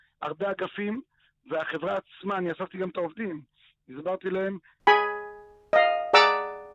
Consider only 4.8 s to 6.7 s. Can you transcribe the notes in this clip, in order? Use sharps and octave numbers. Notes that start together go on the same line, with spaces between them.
G#4 G#5 B5
D#5 F5
G#4 D5 F#5 A#5 D6 E6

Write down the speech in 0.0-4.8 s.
הרבה אגפים, והחברה עצמה, אני אספתי גם את העובדים. הסברתי להם,